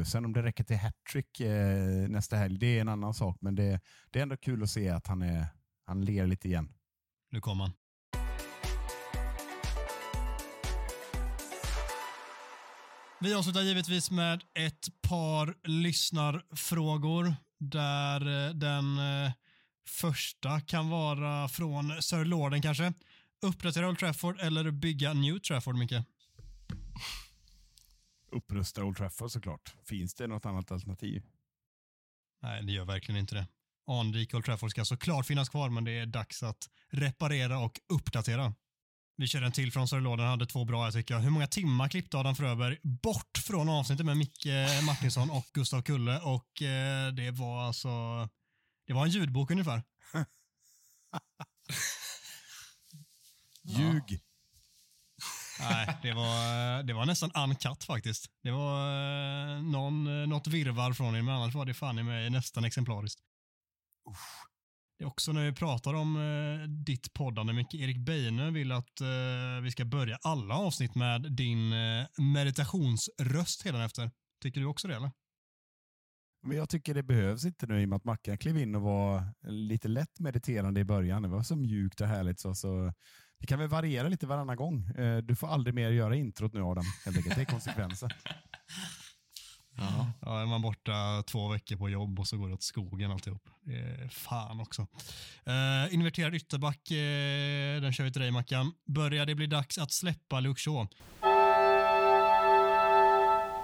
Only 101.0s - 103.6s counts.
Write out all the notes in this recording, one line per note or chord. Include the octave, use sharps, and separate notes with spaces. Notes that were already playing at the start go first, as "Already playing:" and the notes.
G3 G4 E5 A5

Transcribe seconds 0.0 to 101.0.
Sen om det räcker till hattrick eh, nästa helg, det är en annan sak. Men det, det är ändå kul att se att han, är, han ler lite igen. Nu kommer han. Vi avslutar givetvis med ett par lyssnarfrågor där eh, den eh, första kan vara från Sir Lorden kanske. Uppdatera Old Trafford eller bygga New Trafford, Micke? Upprusta Old Trafford såklart. Finns det något annat alternativ? Nej, det gör verkligen inte det. Anrik Old Trafford ska såklart finnas kvar, men det är dags att reparera och uppdatera. Vi kör en till från Sir Lorden, hade två bra jag tycker jag. Hur många timmar klippte Adam Fröberg bort från avsnittet med Micke Martinsson och Gustav Kulle? Och eh, det var alltså, det var en ljudbok ungefär. Ljug! Nej, det var, det var nästan uncut faktiskt. Det var eh, någon, eh, något virvar från er, men annars var det fan i mig nästan exemplariskt. Det är också när vi pratar om eh, ditt poddande, Micke. Erik Beine vill att eh, vi ska börja alla avsnitt med din eh, meditationsröst efter. Tycker du också det eller? Men jag tycker det behövs inte nu i och med att Mackan klev in och var lite lätt mediterande i början. Det var så mjukt och härligt. Så, så det kan väl variera lite varannan gång. Eh, Du får aldrig mer göra introt nu Adam. Helt enkelt. Det är konsekvensen. Ja. är man borta två veckor på jobb och så går det åt skogen alltihop. Eh, fan också. Eh, inverterad ytterback, eh, den kör vi till dig Mackan. Börjar det bli dags att släppa Luke Shaw?